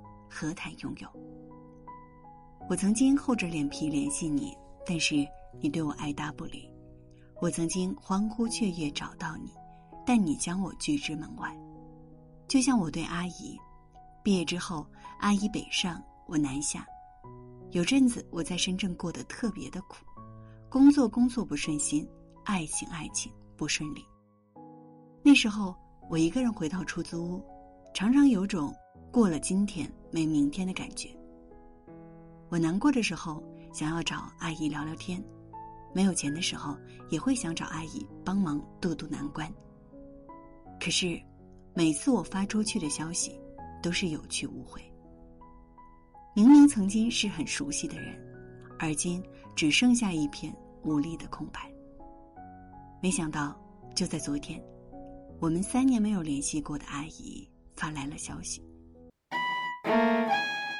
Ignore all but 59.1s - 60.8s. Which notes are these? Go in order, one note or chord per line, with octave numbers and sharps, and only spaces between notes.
B5
A3 A#3
G#5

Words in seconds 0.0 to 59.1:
何谈拥有？我曾经厚着脸皮联系你，但是你对我爱答不理；我曾经欢呼雀跃找到你，但你将我拒之门外。就像我对阿姨，毕业之后，阿姨北上，我南下，有阵子我在深圳过得特别的苦，工作工作不顺心，爱情爱情不顺利。那时候。我一个人回到出租屋，常常有种过了今天没明天的感觉。我难过的时候想要找阿姨聊聊天，没有钱的时候也会想找阿姨帮忙渡渡难关。可是，每次我发出去的消息，都是有去无回。明明曾经是很熟悉的人，而今只剩下一片无力的空白。没想到，就在昨天。我们三年没有联系过的阿姨发来了消息，